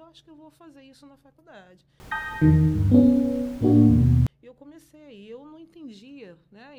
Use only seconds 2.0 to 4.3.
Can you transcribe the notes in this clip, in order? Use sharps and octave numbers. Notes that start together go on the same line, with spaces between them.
A5 D#6 G6 A#6
E2 D#3
D2 G2
B3 C#4
A2 A#3 D4 F#4
D#2 B2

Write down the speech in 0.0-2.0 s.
Eu acho que eu vou fazer isso na faculdade.